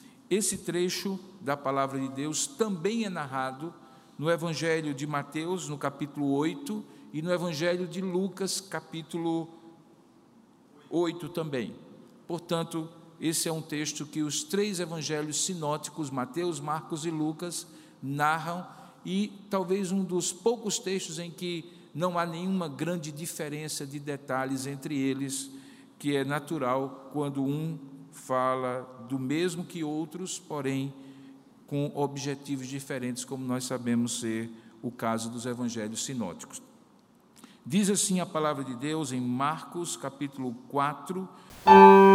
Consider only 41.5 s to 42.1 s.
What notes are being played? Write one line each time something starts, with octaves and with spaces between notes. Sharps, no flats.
G3 A5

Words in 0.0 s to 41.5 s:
Esse trecho da palavra de Deus também é narrado no Evangelho de Mateus, no capítulo 8, e no Evangelho de Lucas, capítulo 8 também. Portanto, esse é um texto que os três evangelhos sinóticos, Mateus, Marcos e Lucas, narram, e talvez um dos poucos textos em que não há nenhuma grande diferença de detalhes entre eles, que é natural quando um fala do mesmo que outros, porém com objetivos diferentes, como nós sabemos ser o caso dos evangelhos sinóticos. Diz assim a palavra de Deus em Marcos, capítulo 4,